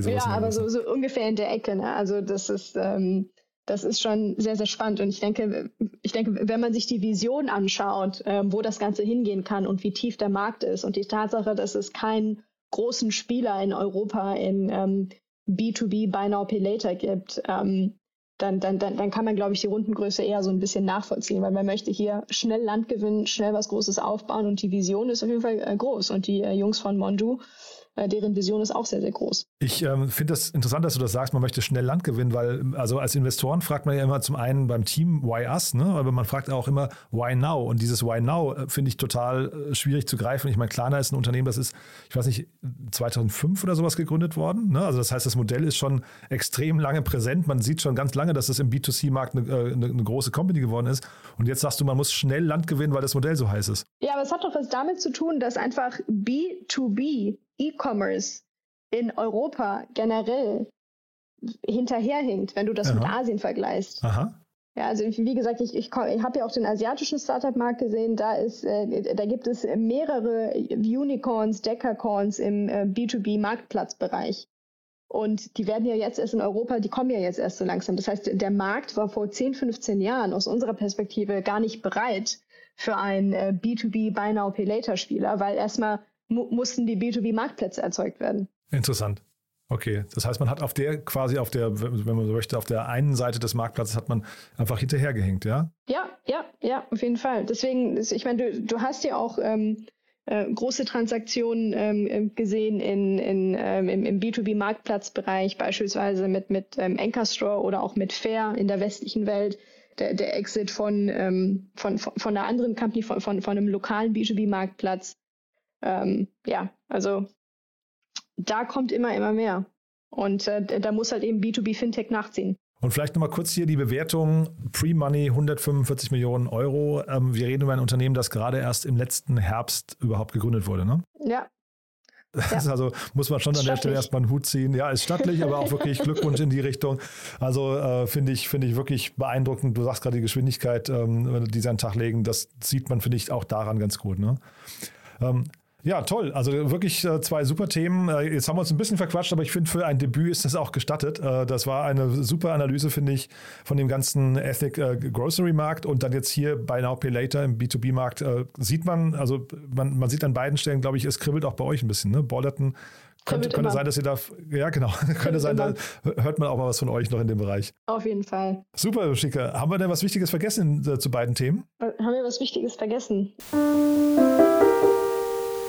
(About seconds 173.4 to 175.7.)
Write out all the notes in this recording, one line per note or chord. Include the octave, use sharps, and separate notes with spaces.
D4
D4
D4
C4 E4
E4 G4
G4 A#4
G4 A#4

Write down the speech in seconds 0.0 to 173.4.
So ja, aber so, so ungefähr in der Ecke. Ne? Also das ist, ähm, das ist schon sehr, sehr spannend. Und ich denke, ich denke, wenn man sich die Vision anschaut, ähm, wo das Ganze hingehen kann und wie tief der Markt ist und die Tatsache, dass es keinen großen Spieler in Europa in ähm, B2B Buy Now Pay Later gibt, ähm, dann, dann, dann, dann kann man, glaube ich, die Rundengröße eher so ein bisschen nachvollziehen, weil man möchte hier schnell Land gewinnen, schnell was Großes aufbauen und die Vision ist auf jeden Fall äh, groß. Und die äh, Jungs von Mondu äh, deren Vision ist auch sehr, sehr groß. Ich ähm, finde das interessant, dass du das sagst, man möchte schnell Land gewinnen, weil also als Investoren fragt man ja immer zum einen beim Team, why us, ne? aber man fragt auch immer, why now? Und dieses why now äh, finde ich total äh, schwierig zu greifen. Ich meine, Klarna ist ein Unternehmen, das ist, ich weiß nicht, 2005 oder sowas gegründet worden. Ne? Also das heißt, das Modell ist schon extrem lange präsent. Man sieht schon ganz lange, dass es im B2C-Markt eine, eine, eine große Company geworden ist. Und jetzt sagst du, man muss schnell Land gewinnen, weil das Modell so heiß ist. Ja, aber es hat doch was damit zu tun, dass einfach B2B E-Commerce in Europa generell hinterherhinkt, wenn du das Aha. mit Asien vergleichst. Aha. Ja, also wie gesagt, ich, ich, ich habe ja auch den asiatischen Startup-Markt gesehen. Da ist, äh, da gibt es mehrere Unicorns, Decacorns im äh, B2B-Marktplatzbereich. Und die werden ja jetzt erst in Europa, die kommen ja jetzt erst so langsam. Das heißt, der Markt war vor 10, 15 Jahren aus unserer Perspektive gar nicht bereit für einen äh, B2B Buy Now Pay Later Spieler, weil erstmal mu mussten die B2B-Marktplätze erzeugt werden. Interessant. Okay, das heißt, man hat auf der quasi auf der, wenn man so möchte, auf der einen Seite des Marktplatzes hat man einfach hinterhergehängt, ja? Ja, ja, ja, auf jeden Fall. Deswegen, ich meine, du, du hast ja auch ähm, äh, große Transaktionen ähm, gesehen in, in, ähm, im, im B2B-Marktplatzbereich, beispielsweise mit, mit ähm, Anchor oder auch mit Fair in der westlichen Welt. Der, der Exit von, ähm, von, von, von einer anderen Company, von, von, von einem lokalen B2B-Marktplatz. Ähm, ja, also da kommt immer, immer mehr. Und äh, da muss halt eben B2B Fintech nachziehen. Und vielleicht nochmal kurz hier die Bewertung. Pre-Money 145 Millionen Euro. Ähm, wir reden über ein Unternehmen, das gerade erst im letzten Herbst überhaupt gegründet wurde, ne? Ja. Ja. also muss man schon an der Stelle erstmal einen Hut ziehen. Ja, ist stattlich, aber auch wirklich Glückwunsch in die Richtung. Also äh, finde ich, finde ich wirklich beeindruckend. Du sagst gerade die Geschwindigkeit, ähm, die sie an den Tag legen, das sieht man, finde ich, auch daran ganz gut. Ne? Ähm, ja, toll. Also wirklich äh, zwei super Themen. Äh, jetzt haben wir uns ein bisschen verquatscht, aber ich finde, für ein Debüt ist das auch gestattet. Äh, das war eine super Analyse, finde ich, von dem ganzen Ethnic äh, Grocery Markt und dann jetzt hier bei Now Pay Later im B2B-Markt äh, sieht man, also man, man sieht an beiden Stellen, glaube ich, es kribbelt auch bei euch ein bisschen. Ne? Bollerton könnte, könnte sein, dass ihr da, ja genau, könnte sein, da hört man auch mal was von euch noch in dem Bereich. Auf jeden Fall. Super, Schicke. Haben wir denn was Wichtiges vergessen äh, zu beiden Themen? Haben wir was Wichtiges vergessen?